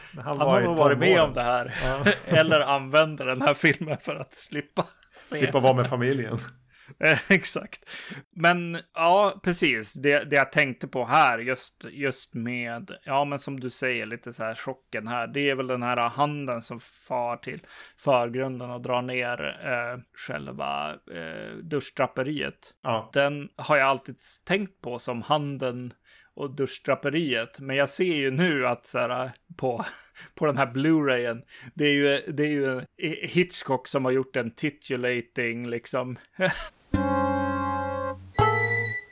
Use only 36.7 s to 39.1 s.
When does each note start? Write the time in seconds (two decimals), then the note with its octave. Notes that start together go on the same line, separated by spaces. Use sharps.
36.94 F#2 G3 C#4 D4 C5
38.39 A2 A#3 G#4 A4 B6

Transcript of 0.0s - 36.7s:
Han, han har nog varit med om det här. Eller använder den här filmen för att slippa se. Slippa vara med familjen. Eh, Exakt. Men ja, precis. Det, det jag tänkte på här, just, just med, ja men som du säger, lite så här chocken här. Det är väl den här handen som far till förgrunden och drar ner eh, själva eh, duschdraperiet. Ja. Den har jag alltid tänkt på som handen och duschdraperiet. Men jag ser ju nu att så här, på, på den här Blu-rayen, det är ju, det är ju Hitchcock som har gjort en titulating liksom